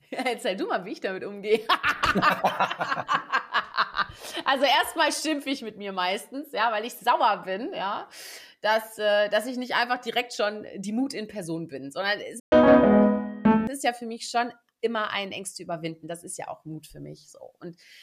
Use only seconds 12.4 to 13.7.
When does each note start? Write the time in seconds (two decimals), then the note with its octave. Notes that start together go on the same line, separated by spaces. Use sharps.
12.52 B3 D#4
12.63 C#4
12.67 B3 D#4
12.83 G#3 B3
13.45 A3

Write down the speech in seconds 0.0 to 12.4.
Ja, erzähl du mal, wie ich damit umgehe. also erstmal schimpfe ich mit mir meistens, ja, weil ich sauer bin, ja, dass, äh, dass ich nicht einfach direkt schon die Mut in Person bin, sondern es